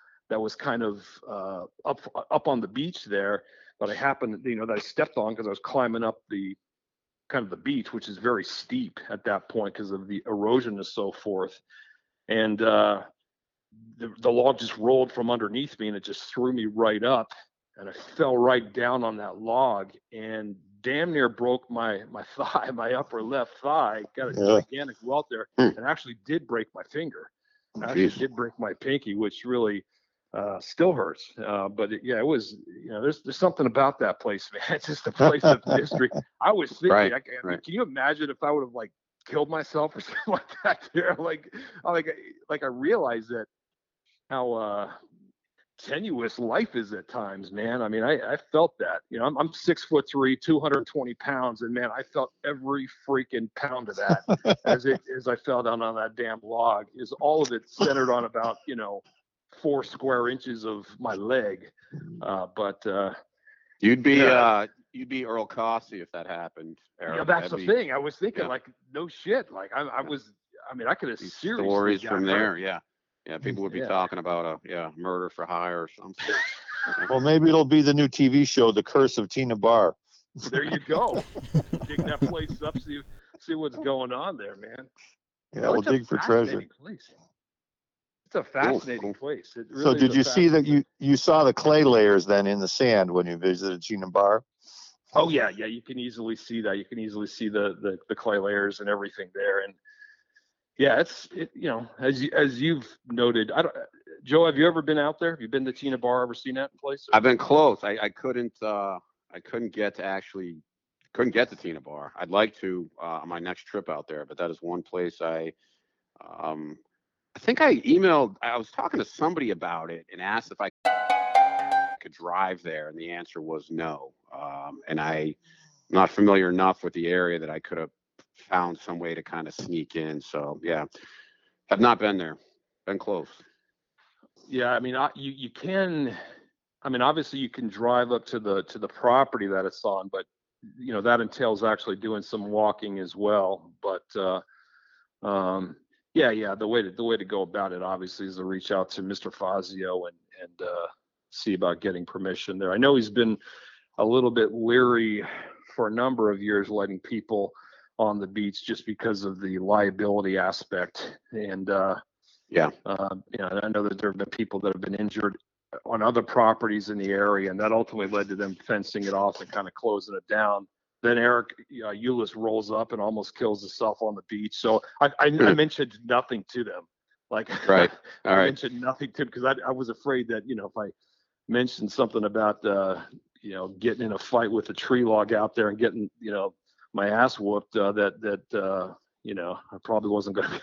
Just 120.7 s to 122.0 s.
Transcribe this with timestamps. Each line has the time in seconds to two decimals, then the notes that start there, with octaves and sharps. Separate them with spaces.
120.85 G#3 E5 F#5
121.10 G#3 F#5 G#5
121.34 C#3 F5 G5
121.59 C#3
121.71 G5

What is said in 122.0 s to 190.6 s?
could drive there, and the answer was no. Um, and I, am not familiar enough with the area that I could have found some way to kind of sneak in. So yeah, have not been there. Been close. Yeah, I mean, you you can. I mean, obviously, you can drive up to the to the property that it's on, but you know that entails actually doing some walking as well. But uh, um, yeah, yeah, the way to the way to go about it obviously is to reach out to Mr. Fazio and and uh, see about getting permission there. I know he's been a little bit leery for a number of years letting people on the beach just because of the liability aspect and. Uh, Yeah. uh, you know, I know that there have been people that have been injured on other properties in the area, and that ultimately led to them fencing it off and kind of closing it down. Then Eric uh, Ulis rolls up and almost kills himself on the beach. So I, I, I mentioned nothing to them. Like, Right. I All right. mentioned nothing to because I, I was afraid that you know if I mentioned something about uh, you know getting in a fight with a tree log out there and getting you know my ass whooped uh, that that uh, you know I probably wasn't going to be